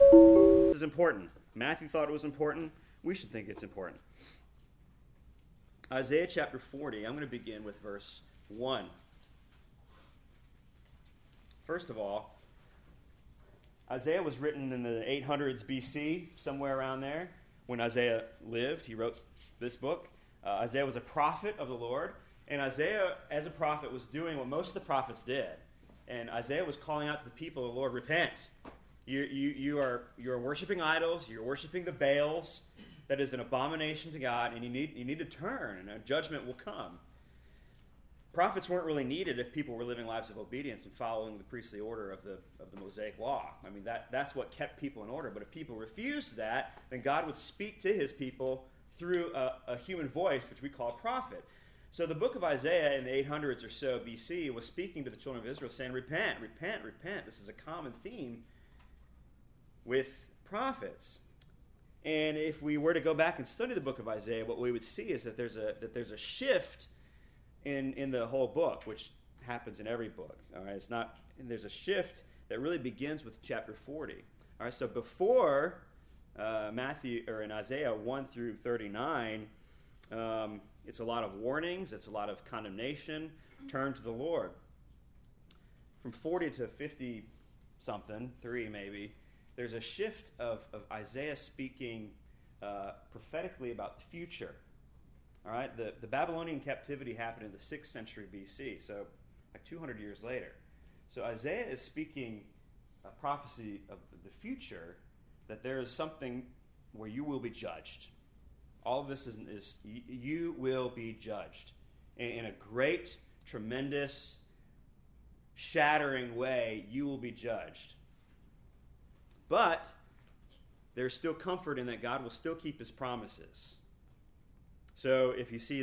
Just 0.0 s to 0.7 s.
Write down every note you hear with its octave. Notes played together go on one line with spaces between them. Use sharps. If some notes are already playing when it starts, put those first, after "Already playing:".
Already playing: C#5
E4
G4